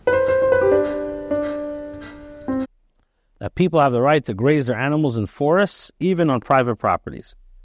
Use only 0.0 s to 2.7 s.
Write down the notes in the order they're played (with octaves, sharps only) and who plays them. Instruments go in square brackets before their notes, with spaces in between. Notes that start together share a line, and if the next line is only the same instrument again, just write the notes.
[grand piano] B4
C5
C5
C5
B4
G4
D4
D4
C4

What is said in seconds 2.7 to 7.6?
that people have the right to graze their animals in forests, even on private properties.